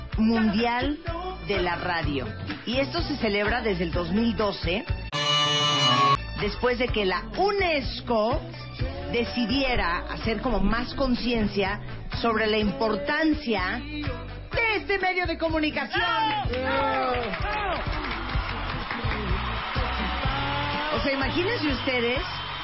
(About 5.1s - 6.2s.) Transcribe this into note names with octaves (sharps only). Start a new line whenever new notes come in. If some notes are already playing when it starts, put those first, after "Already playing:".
D3 D5
D3
D3
C#3
D5
B2
C#5
C#3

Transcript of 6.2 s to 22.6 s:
después de que la UNESCO decidiera hacer como más conciencia sobre la importancia de este medio de comunicación. O sea, imagínense ustedes